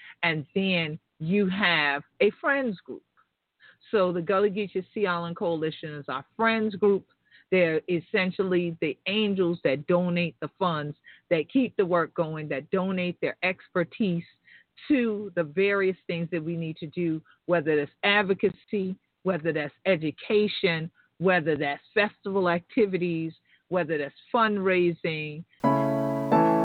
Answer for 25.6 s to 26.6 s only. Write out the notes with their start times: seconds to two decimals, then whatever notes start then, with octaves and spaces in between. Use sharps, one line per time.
25.63 C#3 A3 C#4 E4 B5
26.31 E3 A3 C#4 E4 A5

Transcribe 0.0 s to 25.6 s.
and then you have a friends group. So the Gullah Geechee Sea Island Coalition is our friends group. They're essentially the angels that donate the funds, that keep the work going, that donate their expertise to the various things that we need to do, whether that's advocacy, whether that's education, whether that's festival activities, whether that's fundraising,